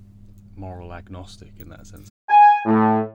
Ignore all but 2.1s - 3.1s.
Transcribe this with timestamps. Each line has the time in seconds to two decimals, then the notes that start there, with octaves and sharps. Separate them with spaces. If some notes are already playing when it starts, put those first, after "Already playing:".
2.29 G#5
2.65 A2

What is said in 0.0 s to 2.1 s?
moral agnostic in that sense.